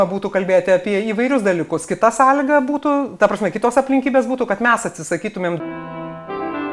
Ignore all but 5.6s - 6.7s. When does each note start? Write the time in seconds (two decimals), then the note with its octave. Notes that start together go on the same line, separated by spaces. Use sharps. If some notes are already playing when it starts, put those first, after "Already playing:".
Already playing: E2 E3 C4 E4
6.27 G2 D3 G3 C4 G4
6.40 E4
6.54 D4